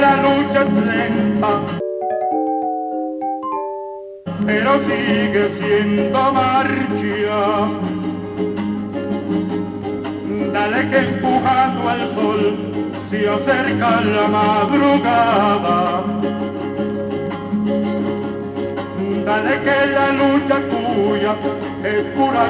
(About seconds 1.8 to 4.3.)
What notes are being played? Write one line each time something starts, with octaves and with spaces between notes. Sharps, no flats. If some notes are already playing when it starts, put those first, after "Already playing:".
Already playing: F#4 A4 D5
F#5
D#5
F#5
D#4 A4 C5 G5
G5
F#5
D#4 G4 C5
G5
C6
G4 D5 A5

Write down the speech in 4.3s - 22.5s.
pero sigue siendo marcha. Dale que empujando al sol se acerca la madrugada. Dale que la lucha tuya es pura